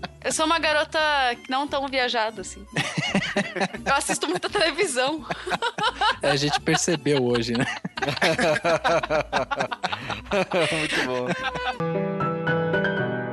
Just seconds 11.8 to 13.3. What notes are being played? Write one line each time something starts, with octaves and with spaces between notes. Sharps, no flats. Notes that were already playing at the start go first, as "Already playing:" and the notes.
Already playing: E3 D6
G3
E3 E6
E3 F#6
G3 F#6
G6
B2 F#6